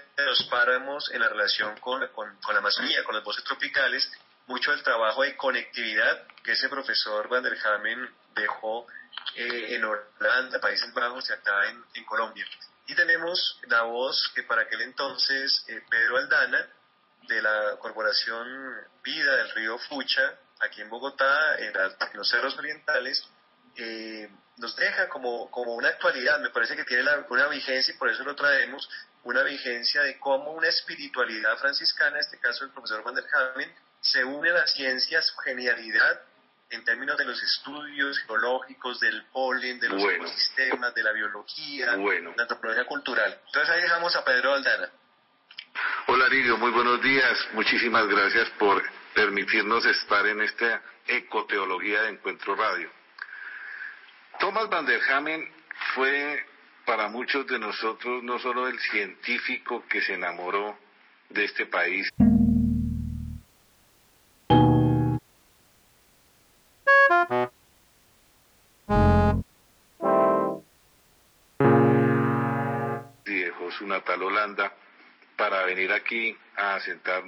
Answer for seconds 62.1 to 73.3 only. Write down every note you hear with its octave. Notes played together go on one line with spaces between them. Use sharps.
D#1 G#3 A#3 B3
D#2 B2 G#5 G7
C#5
F4
B2
F1 G#3
D#3 G3 A3 C4 E4
A#2 C#3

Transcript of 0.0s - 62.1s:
de los páramos en la relación con, con, con la Amazonía, con los bosques tropicales mucho del trabajo de conectividad que ese profesor Van der Hamen dejó eh, en Holanda, Países Bajos y acá en, en, Colombia. Y tenemos la voz que para aquel entonces eh, Pedro Aldana, de la Corporación Vida del Río Fucha, aquí en Bogotá, en, los Cerros Orientales, eh, nos deja como, como una actualidad, me parece que tiene la, una vigencia y por eso lo traemos, una vigencia de cómo una espiritualidad franciscana, en este caso el profesor Van der Hamen, se une a la ciencia su genialidad en términos de los estudios geológicos, del polen, de los ecosistemas, de la biología, de la antropología cultural. Entonces ahí dejamos a Pedro Aldana. Hola Lidio, muy buenos días. Muchísimas gracias por permitirnos estar en esta ecoteología de Encuentro Radio. Thomas van der Hamen fue para muchos de nosotros no solo el científico que se enamoró de este país